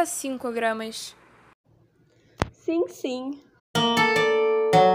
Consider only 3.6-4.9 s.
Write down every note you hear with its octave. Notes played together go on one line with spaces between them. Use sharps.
A#3
A4
D5
F#3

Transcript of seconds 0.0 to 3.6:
a 5 gramas. Sim, sim.